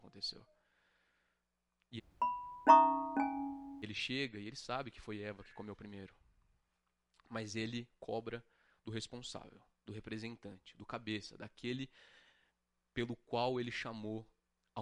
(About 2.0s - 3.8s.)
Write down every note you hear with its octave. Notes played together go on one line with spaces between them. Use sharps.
B5
C#4 D#4 E5 A#5 C#6 D#6
C#4 G#5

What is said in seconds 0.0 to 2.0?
aconteceu. E